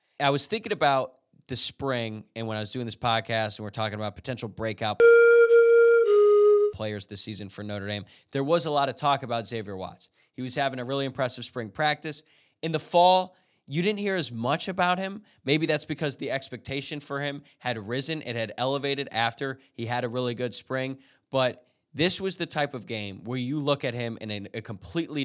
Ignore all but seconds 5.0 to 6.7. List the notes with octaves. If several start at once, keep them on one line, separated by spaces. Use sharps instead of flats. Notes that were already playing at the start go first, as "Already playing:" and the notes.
Already playing: A#4
A#4
G#4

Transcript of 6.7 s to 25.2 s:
players this season for Notre Dame, there was a lot of talk about Xavier Watts. He was having a really impressive spring practice. In the fall, you didn't hear as much about him. Maybe that's because the expectation for him had risen, it had elevated after he had a really good spring. But this was the type of game where you look at him in a, a completely